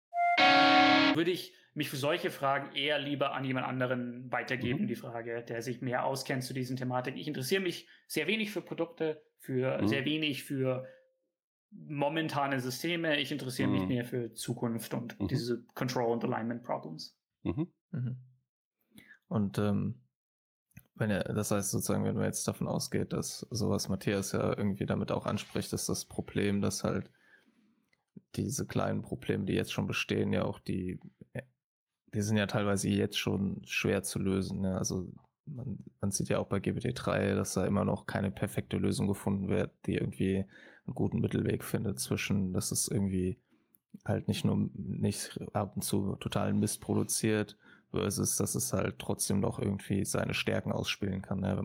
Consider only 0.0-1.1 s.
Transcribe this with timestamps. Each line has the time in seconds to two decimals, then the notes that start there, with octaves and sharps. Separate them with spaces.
0.14 F5
0.39 C#4 D#4 F#5